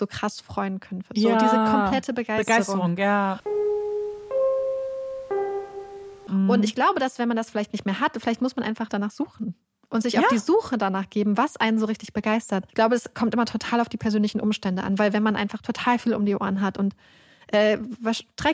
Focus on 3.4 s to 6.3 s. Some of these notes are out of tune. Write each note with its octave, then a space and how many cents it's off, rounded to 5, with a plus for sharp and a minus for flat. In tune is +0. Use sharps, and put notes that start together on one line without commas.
G#4 +5
C5 +30
G4 +20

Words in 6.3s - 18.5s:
mm. Und ich glaube, dass wenn man das vielleicht nicht mehr hat, vielleicht muss man einfach danach suchen und sich auf Ja. die Suche danach geben, was einen so richtig begeistert. Ich glaube, es kommt immer total auf die persönlichen Umstände an, weil wenn man einfach total viel um die Ohren hat und äh, was, drei